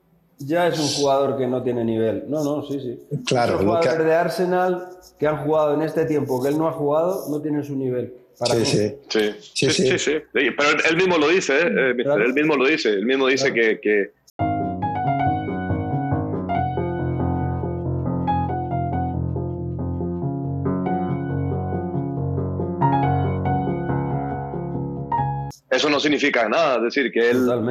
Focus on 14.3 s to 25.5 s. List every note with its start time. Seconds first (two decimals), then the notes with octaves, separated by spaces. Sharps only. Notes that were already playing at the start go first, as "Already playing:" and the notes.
14.39 G#1 F5
14.60 F#2
14.82 G#1 G#5
14.95 F#5
15.04 C#3 F5
15.19 F#5
15.26 G#1
15.48 F#2
15.69 G#1
15.91 C#3
16.11 G#1
16.33 F#2
16.49 F5
16.55 F1 F#5
16.77 F3
16.98 F1
17.20 F2
17.41 F1
17.63 F3
17.85 F1
18.06 F2
18.27 F1 G#5
18.49 F3 F#5
18.71 F1 F5
18.92 F2 F#5
19.13 F1
19.36 F3
19.57 F1
19.79 F2
20.00 F3
20.22 C#3
20.44 F#1
20.65 F#2
20.86 F3 F#5
21.08 C#3
21.29 F#1
21.51 F#2
21.72 F3
21.94 C#3
22.16 F#1
22.37 F#2
22.59 F3
22.81 C#3 A#5
22.92 G#5
23.02 F#1 F#5
23.24 F#2
23.45 C#2 F#5
23.67 F3
23.89 C#2
24.11 C#3
24.31 C#2
24.53 F3
24.74 C#2
24.97 C#3
25.12 A#5
25.18 C#2 G#5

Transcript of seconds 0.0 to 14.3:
ya es un jugador que no tiene nivel. No, no, sí, sí. Claro. Los jugadores de Arsenal que han jugado en este tiempo que él no ha jugado no tienen su nivel. Sí, sí. Sí, sí, sí, sí. Pero él mismo lo dice, ¿eh? eh él mismo lo dice, él mismo dice que, que,